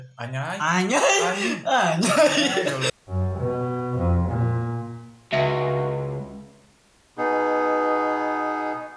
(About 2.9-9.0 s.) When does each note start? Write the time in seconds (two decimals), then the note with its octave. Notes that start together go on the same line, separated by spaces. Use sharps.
3.07 F#2
3.37 B2
3.97 F2
4.28 A#2
5.33 C#2 F#4 E5
7.18 B2 B3 D#4 G#4